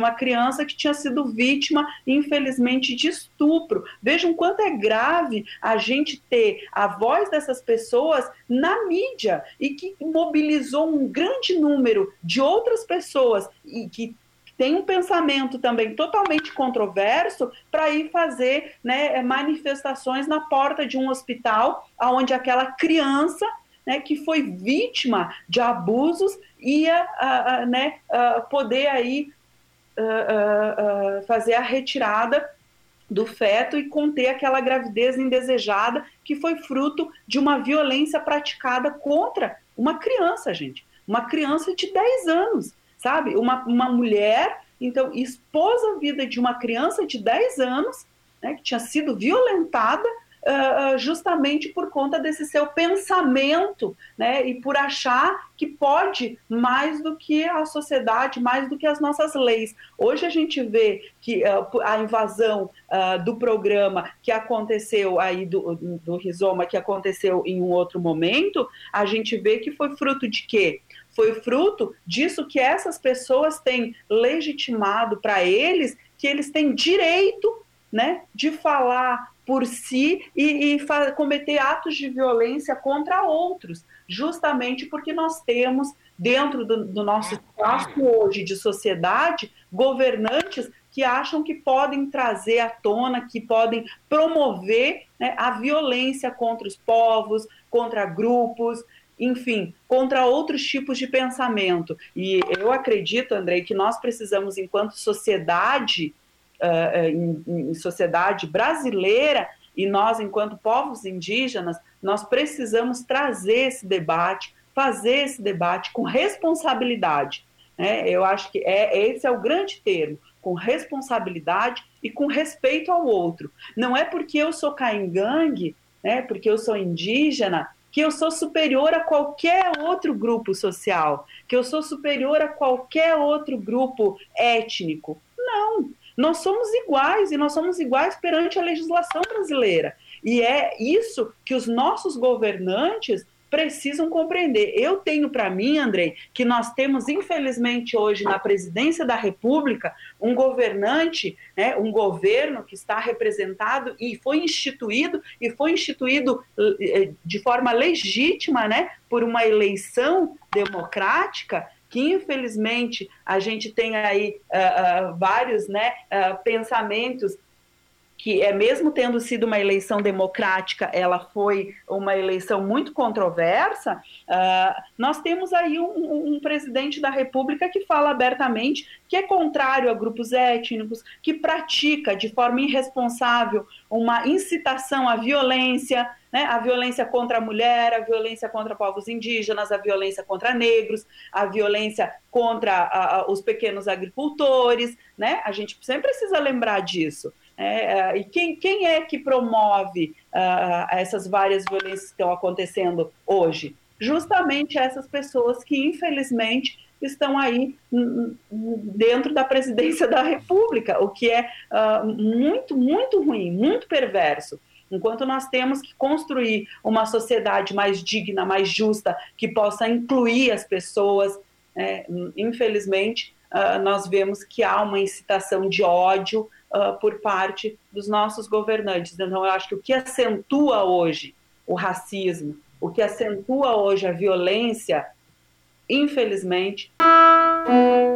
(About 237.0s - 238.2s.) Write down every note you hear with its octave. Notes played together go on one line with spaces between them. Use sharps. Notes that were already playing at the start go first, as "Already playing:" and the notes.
Already playing: E4
B3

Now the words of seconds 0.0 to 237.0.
uma criança que tinha sido vítima, infelizmente, de estupro. Vejam quanto é grave a gente ter a voz dessas pessoas na mídia e que mobilizou um grande número de outras pessoas e que tem um pensamento também totalmente controverso para ir fazer né, manifestações na porta de um hospital onde aquela criança né, que foi vítima de abusos ia uh, né, poder aí fazer a retirada do feto e conter aquela gravidez indesejada que foi fruto de uma violência praticada contra uma criança, gente. Uma criança de 10 anos sabe? Uma, uma mulher, então, expôs a vida de uma criança de 10 anos, né, que tinha sido violentada, uh, justamente por conta desse seu pensamento, né, e por achar que pode mais do que a sociedade, mais do que as nossas leis. Hoje a gente vê que uh, a invasão uh, do programa que aconteceu aí do, do Rizoma, que aconteceu em um outro momento, a gente vê que foi fruto de quê? Foi fruto disso que essas pessoas têm legitimado para eles que eles têm direito né, de falar por si e, e cometer atos de violência contra outros, justamente porque nós temos dentro do, do nosso espaço hoje de sociedade governantes que acham que podem trazer à tona, que podem promover né, a violência contra os povos, contra grupos, enfim, contra outros tipos de pensamento. E eu acredito, Andrei, que nós precisamos, enquanto sociedade, uh, em, em sociedade brasileira, e nós, enquanto povos indígenas, nós precisamos trazer esse debate, fazer esse debate com responsabilidade. Né? Eu acho que é, esse é o grande termo, com responsabilidade e com respeito ao outro. Não é porque eu sou caingangue, né, porque eu sou indígena, que eu sou superior a qualquer outro grupo social, que eu sou superior a qualquer outro grupo étnico. Não, nós somos iguais e nós somos iguais perante a legislação brasileira. E é isso que os nossos governantes precisam compreender. Eu tenho para mim, Andrei, que nós temos, infelizmente, hoje na presidência da República, um governante, né, um governo que está representado e foi instituído, e foi instituído eh, de forma legítima, né, por uma eleição democrática, que infelizmente a gente tem aí uh, uh, vários né, uh, pensamentos que é mesmo tendo sido uma eleição democrática, ela foi uma eleição muito controversa. Uh, nós temos aí um, um, presidente da República que fala abertamente que é contrário a grupos étnicos, que pratica de forma irresponsável uma incitação à violência, né, a violência contra a mulher, a violência contra povos indígenas, a violência contra negros, a violência contra a, a, os pequenos agricultores, né? A gente sempre precisa lembrar disso. É, é, e quem, quem é que promove uh, essas várias violências que estão acontecendo hoje? Justamente essas pessoas que, infelizmente, estão aí dentro da presidência da República, o que é uh, muito, muito ruim, muito perverso. Enquanto nós temos que construir uma sociedade mais digna, mais justa, que possa incluir as pessoas, é, infelizmente, uh, nós vemos que há uma incitação de ódio, uh, por parte dos nossos governantes. Então, eu acho que o que acentua hoje o racismo, o que acentua hoje a violência, infelizmente,